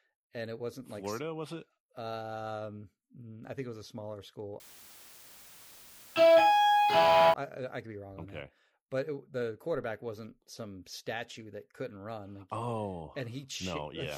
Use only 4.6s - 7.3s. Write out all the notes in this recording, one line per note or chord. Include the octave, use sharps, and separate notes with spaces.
E4
G#5
E4 G#4